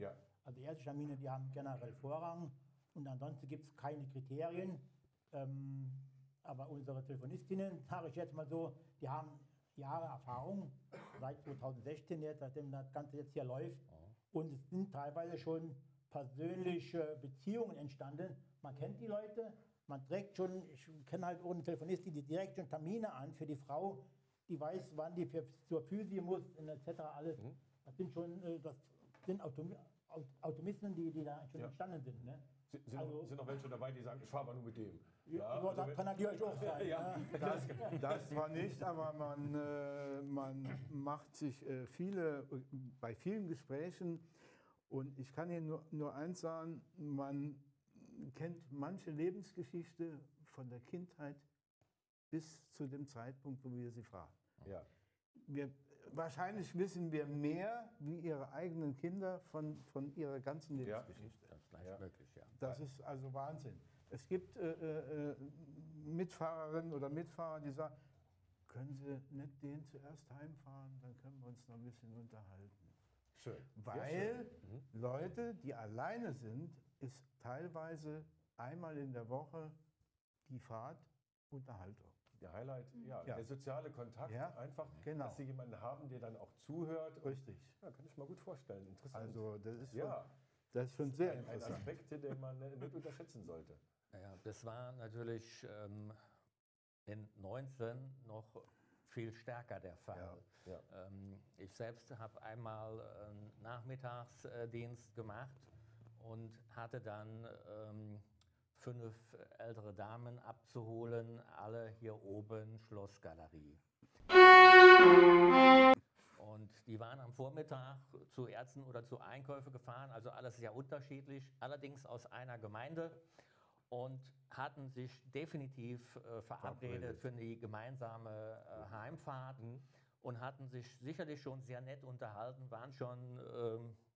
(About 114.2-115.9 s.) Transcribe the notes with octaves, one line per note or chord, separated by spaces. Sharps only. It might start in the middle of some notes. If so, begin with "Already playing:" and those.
F#4
F3
C4